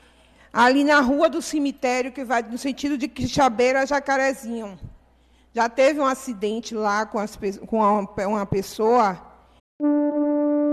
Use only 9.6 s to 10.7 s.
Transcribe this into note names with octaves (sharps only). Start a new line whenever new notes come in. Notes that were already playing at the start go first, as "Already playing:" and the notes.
D4
D4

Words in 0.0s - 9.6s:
ali na rua do cemitério, que vai no sentido de Quixabeira a Jacarezinho. Já teve um acidente lá com, as, com uma pessoa,